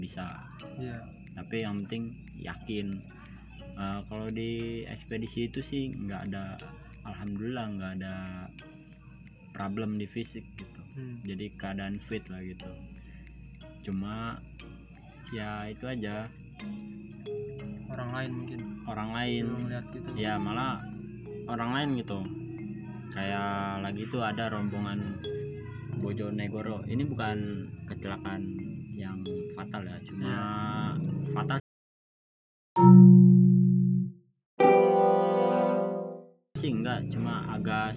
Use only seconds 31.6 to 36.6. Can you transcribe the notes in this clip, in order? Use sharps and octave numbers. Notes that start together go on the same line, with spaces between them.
C3 F#3 F4 A#5
F3 G3 B3 G4 B4